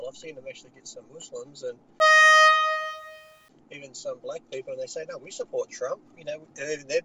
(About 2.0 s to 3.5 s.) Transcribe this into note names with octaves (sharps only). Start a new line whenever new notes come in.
D#5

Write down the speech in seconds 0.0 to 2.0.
I've seen them actually get some Muslims and